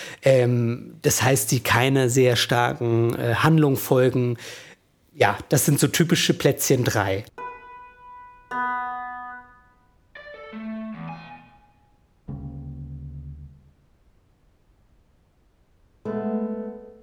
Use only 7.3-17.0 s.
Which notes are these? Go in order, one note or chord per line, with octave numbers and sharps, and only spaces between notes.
B4
B3
D5
A4
A3
E2
B2 G#5
D2 C#3 G3 A#3
G#3 A3 B3